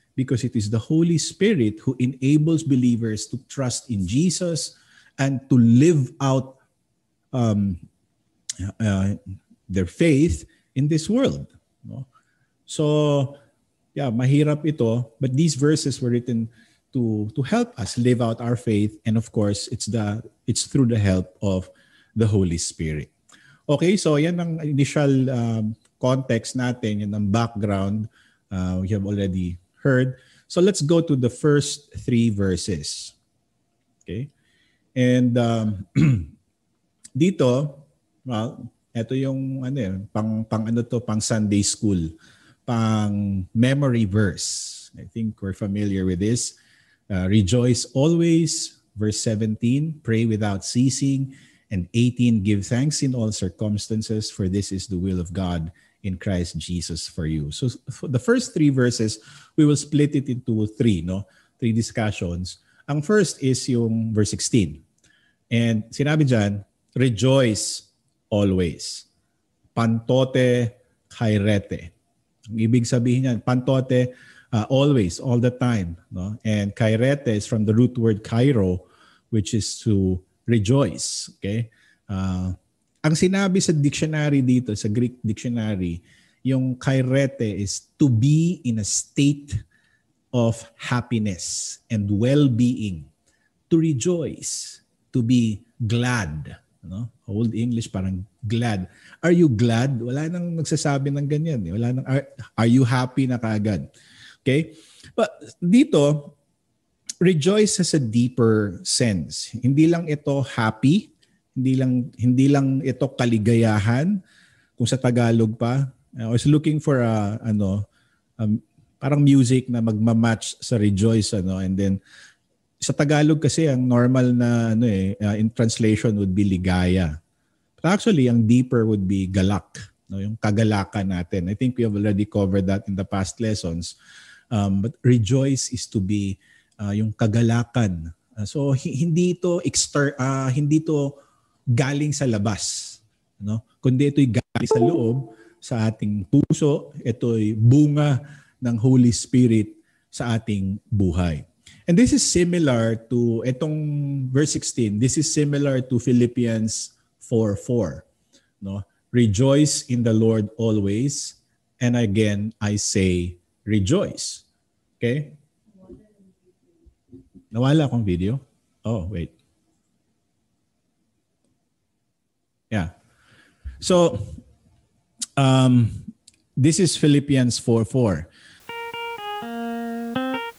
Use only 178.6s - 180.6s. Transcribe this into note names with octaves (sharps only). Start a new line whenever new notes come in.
A#4
A#4
G#4
A#3
C4
A#4